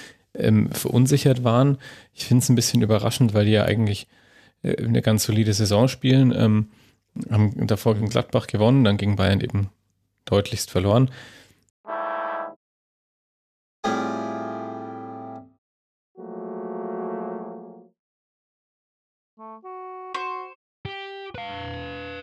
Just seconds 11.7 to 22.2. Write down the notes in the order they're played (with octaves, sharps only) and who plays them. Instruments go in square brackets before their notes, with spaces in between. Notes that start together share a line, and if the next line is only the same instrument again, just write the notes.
[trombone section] D#2 G#2 G3 A3 E4
[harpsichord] A2 G3 C4 F4 G#4 D#6
[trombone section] F3 F#3 A3 A#3 F#4 G#4
[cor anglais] A3
F#4
[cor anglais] F#4 [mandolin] C5 C#6
[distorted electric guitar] G4
B4 F5